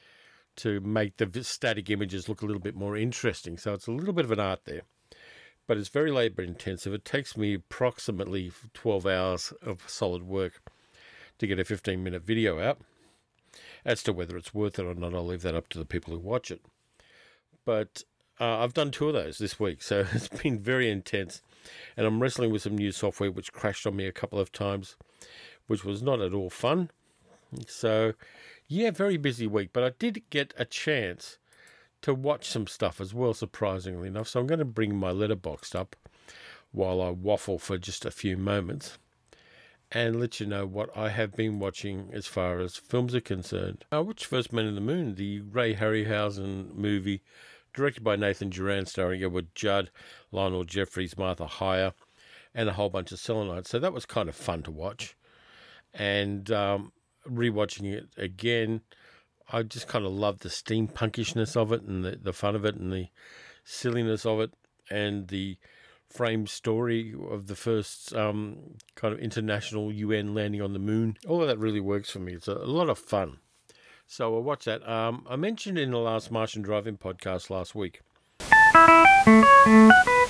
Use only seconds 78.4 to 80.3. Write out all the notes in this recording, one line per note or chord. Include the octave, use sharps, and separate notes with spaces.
A5
E4
E4
G5
A3
C#5
A3
F#5
B4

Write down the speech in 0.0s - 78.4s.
to make the static images look a little bit more interesting. So it's a little bit of an art there but it's very labor intensive. It takes me approximately 12 hours of solid work to get a 15 minute video out. As to whether it's worth it or not, I'll leave that up to the people who watch it. But uh, I've done two of those this week, so it's been very intense. And I'm wrestling with some new software which crashed on me a couple of times, which was not at all fun. So, yeah, very busy week, but I did get a chance to watch some stuff as well, surprisingly enough. So I'm going to bring my Letterboxd up while I waffle for just a few moments and let you know what I have been watching as far as films are concerned. I watched First Man in the Moon, the Ray Harryhausen movie, directed by Nathan Juran, starring Edward Judd, Lionel Jeffries, Martha Hyer, and a whole bunch of Selenites. So that was kind of fun to watch. And um, rewatching it again, I just kind of loved the steampunkishness of it and the, the fun of it and the silliness of it and the frame story of the first um, kind of international UN landing on the moon. All of that really works for me. It's a, lot of fun. So I watched that. Um, I mentioned in the last Martian Drive-In podcast last week